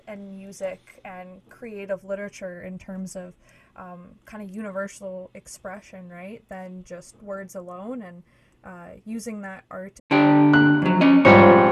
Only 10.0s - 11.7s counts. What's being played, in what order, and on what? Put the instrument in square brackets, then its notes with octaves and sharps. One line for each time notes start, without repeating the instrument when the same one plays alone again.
[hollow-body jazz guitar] D3 D4 G4
[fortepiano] F#6
[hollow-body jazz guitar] F2 F#3
C#4 D#5
[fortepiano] G#2 F3 G3 [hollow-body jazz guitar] C#5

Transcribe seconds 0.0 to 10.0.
and music and creative literature in terms of um, kind of universal expression, right? Than just words alone, and uh, using that art